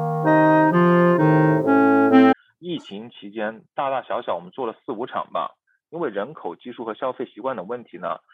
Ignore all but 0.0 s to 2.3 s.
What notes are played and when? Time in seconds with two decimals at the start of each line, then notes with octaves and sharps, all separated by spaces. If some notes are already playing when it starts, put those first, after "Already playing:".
Already playing: D#3 A#3
0.24 C3 D#4 D#5
0.71 C3 F3 F4
1.17 A2 D#3 D#4
1.63 A2 C#4
2.09 A2 C4